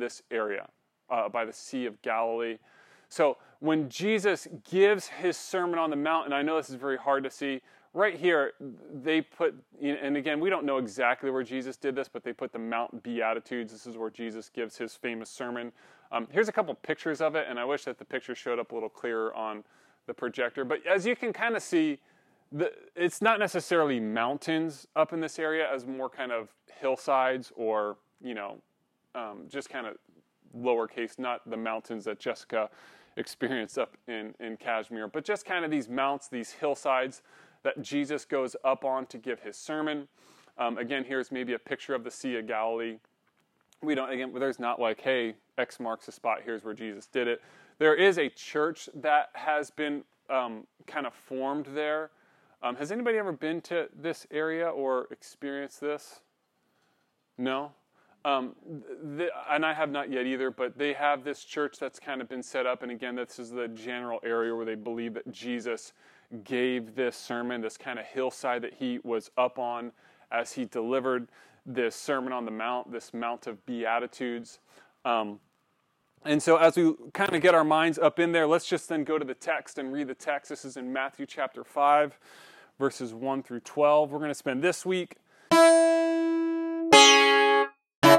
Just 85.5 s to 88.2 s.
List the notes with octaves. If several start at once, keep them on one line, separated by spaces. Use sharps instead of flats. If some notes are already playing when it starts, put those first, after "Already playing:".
E4
C#4 G#4
C#3 E4